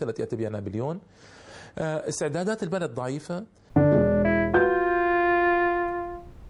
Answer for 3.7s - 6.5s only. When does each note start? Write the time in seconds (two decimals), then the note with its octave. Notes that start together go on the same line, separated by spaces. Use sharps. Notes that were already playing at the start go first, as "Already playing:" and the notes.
3.76 D3 D4
3.92 E1 G#3
4.25 E4
4.54 F4 F#4 B4 G6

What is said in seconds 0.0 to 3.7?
التي يأتي بها نابليون. استعدادات البلد ضعيفة.